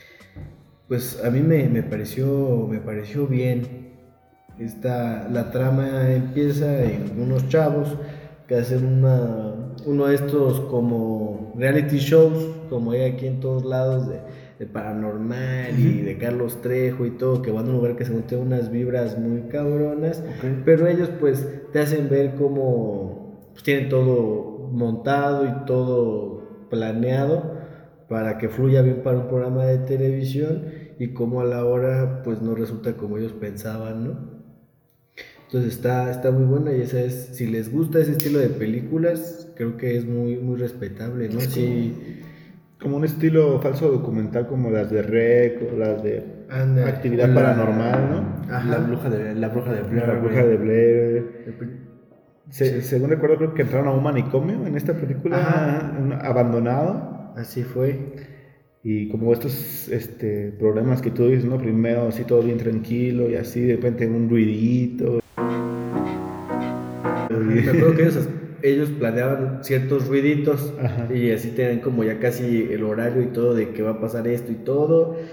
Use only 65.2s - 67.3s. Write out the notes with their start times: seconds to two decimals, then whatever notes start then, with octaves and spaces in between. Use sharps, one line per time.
65.37 B2 F#3 A#3 F4
65.93 F#2 D#3 F#3
66.48 B2 F#3 B3 D#4
67.04 A#2 F3 B3 D#4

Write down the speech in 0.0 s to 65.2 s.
pues a mí me, me pareció me pareció bien esta la trama empieza en unos chavos que hacen una uno de estos como reality shows como hay aquí en todos lados de, de paranormal y de Carlos Trejo y todo que van a un lugar que se tiene unas vibras muy cabronas pero ellos pues te hacen ver cómo pues, tienen todo montado y todo planeado para que fluya bien para un programa de televisión y como a la hora pues no resulta como ellos pensaban, ¿no? Entonces está, está muy buena y esa es, si les gusta ese estilo de películas, creo que es muy, muy respetable, ¿no? Sí, Como un estilo falso documental como las de Rec o las de Anda, Actividad la- Paranormal, ¿no? Ajá. La bruja de, la bruja de Blair, La bruja de Blair. Se- Según recuerdo, creo que entraron a un manicomio en esta película, Ajá. abandonado. Así fue. Y como estos este, problemas que tú dices, ¿no? Primero así todo bien tranquilo y así de repente un ruidito.